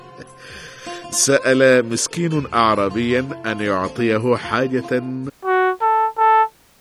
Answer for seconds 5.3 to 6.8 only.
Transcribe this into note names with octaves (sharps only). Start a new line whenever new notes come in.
F#4
A4
A4